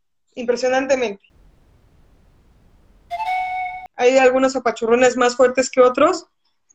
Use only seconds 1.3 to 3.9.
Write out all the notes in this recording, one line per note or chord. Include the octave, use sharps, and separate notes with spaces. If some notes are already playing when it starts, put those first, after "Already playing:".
F5
A5
F#5